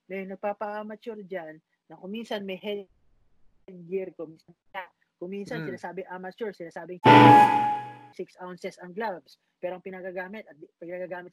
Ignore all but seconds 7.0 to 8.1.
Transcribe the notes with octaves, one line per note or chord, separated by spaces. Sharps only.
B2 A3 D4 G#4 B4 A5
G#5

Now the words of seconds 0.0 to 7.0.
may nagpapa-amateur dyan, na kuminsan may headgear, kuminsan Kuminsan Hmm. sinasabi amateur, sinasabing